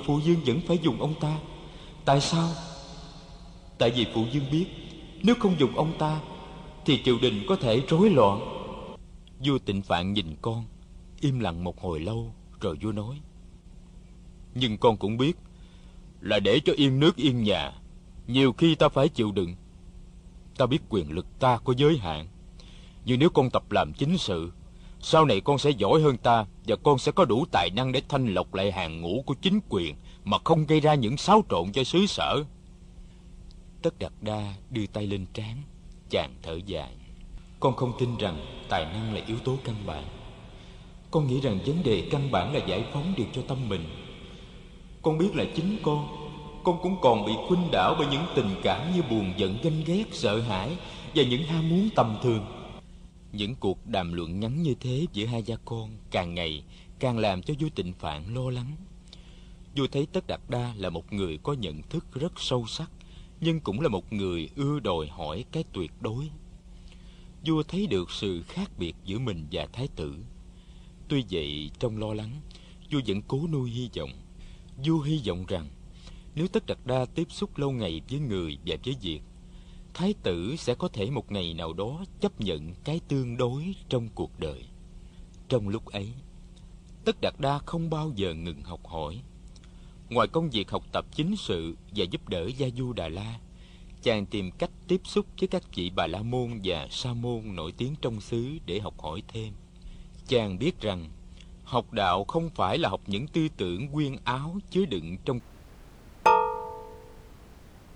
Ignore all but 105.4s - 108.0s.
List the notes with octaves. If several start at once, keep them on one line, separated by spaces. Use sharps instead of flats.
A4 B4 E5 A5 A#5 D6